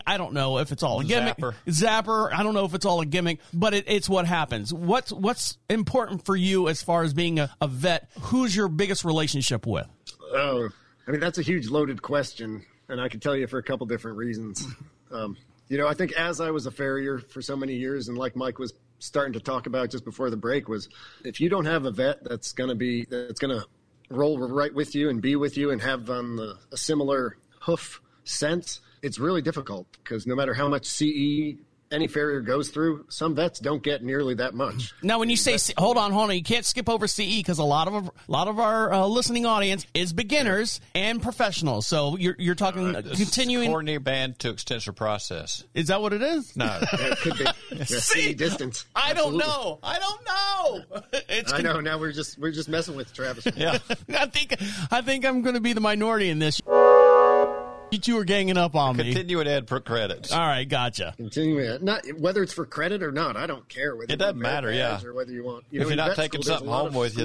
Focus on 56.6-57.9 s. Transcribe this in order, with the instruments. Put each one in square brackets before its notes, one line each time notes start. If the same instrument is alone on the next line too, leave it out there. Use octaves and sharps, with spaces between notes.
[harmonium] B3 G#4 B4 C#5 D5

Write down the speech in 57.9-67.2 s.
You two are ganging up on me. Continue and add per credits. All right, gotcha. Continue it. not whether it's for credit or not, I don't care. Whether It doesn't matter, yeah. Or whether you want, you if know, you're not taking school, something home with you,